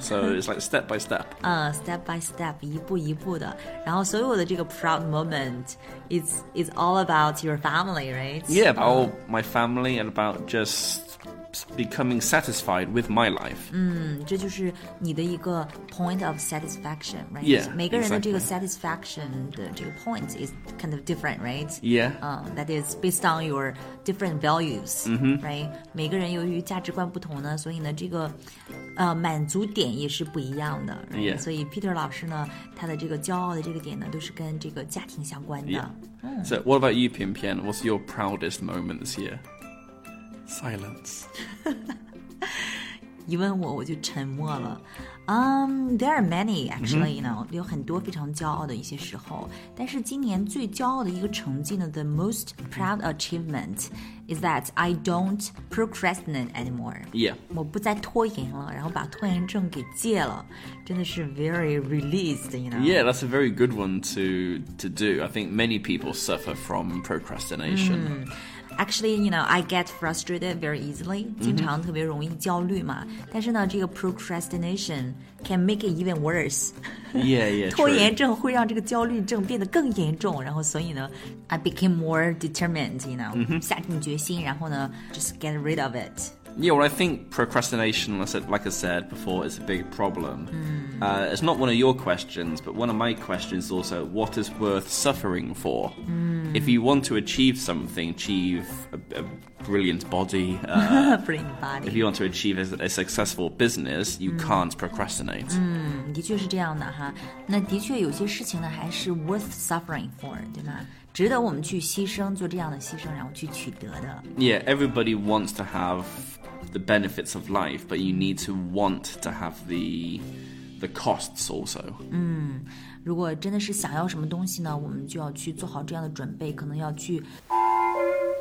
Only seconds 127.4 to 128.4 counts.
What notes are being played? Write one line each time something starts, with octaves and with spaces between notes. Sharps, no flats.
F4 G5 A5 B5
C#5 D5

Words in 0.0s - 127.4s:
So it's like step by step. 嗯、s t e p by step，一步一步的，然后所有的这个 proud moment is is all about your family, right? Yeah, about my family and about just becoming satisfied with my life. 嗯，这就是你的一个 point of satisfaction, right? Yeah, 每个人的这个 satisfaction 的这个 point is kind of different, right? Yeah. 嗯、t h a t is based on your different values, right? 每个人由于价值观不同呢，所以呢，这个呃满足点也是不一样的。right? Yeah. 所以 Peter 老师呢，他的这个骄傲的这个点呢，都是跟这个家庭相关的。Yeah. So, what about you, Pian Pian? What's your proudest moment this year? Silence. 一问我我就沉默了。Um, there are many actually, you know，、有很多非常骄傲的一些时候。但是今年最骄傲的一个成绩呢，the most proud achievement is that I don't procrastinate anymore. Yeah. 我不再拖延了，然后把拖延症给戒了，真的是 very released, you know. Yeah, that's a very good one to to do. I think many people suffer from procrastination. Actually, you know, I get frustrated very easily，、经常特别容易焦虑嘛。但是呢，这个 procrastination can make it even worse。Yeah, yeah. 拖 true. 延症会让这个焦虑症变得更严重，然后所以呢，I became more determined，you know，、下定决心，然后呢，just get rid of it。Yeah, well, I think procrastination, like I said, like I said before, is a big problem. Uh, it's not one of your questions, but one of my questions is also what is worth suffering for? If you want to achieve something, achieve a, a brilliant body, uh, Brain if body， you want to achieve a, a successful business, you can't procrastinate. 的确是这样的哈。那的确有些事情呢，还是 worth suffering for，对吗？值得我们去牺牲，做这样的牺牲，然后去取得的。Yeah, everybody wants to have the benefits of life, but you need to want to have the the costs also. 如果真的是想要什么东西呢，我们就要去做好这样的准备，可能要去